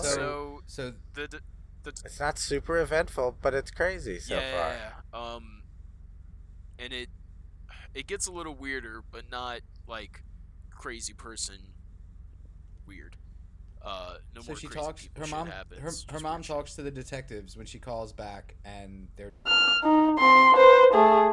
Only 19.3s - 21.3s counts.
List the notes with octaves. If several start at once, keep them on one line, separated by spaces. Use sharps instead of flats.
F6
D#4
C4 C6
B4 C5
A3 G#4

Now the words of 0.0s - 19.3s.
story. so So the, the, the it's not super eventful, but it's crazy so yeah, far. yeah, yeah. Um, and it it gets a little weirder, but not like crazy person weird. Uh, no so more she talks. Her mom. happens, Her, her mom weird shit. talks to the detectives when she calls back, and they're